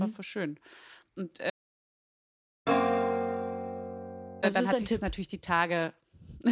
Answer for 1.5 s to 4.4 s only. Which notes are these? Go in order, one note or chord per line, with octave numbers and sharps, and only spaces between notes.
F#2 A#3 C4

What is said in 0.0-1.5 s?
war voll schön. Und äh, Mhm.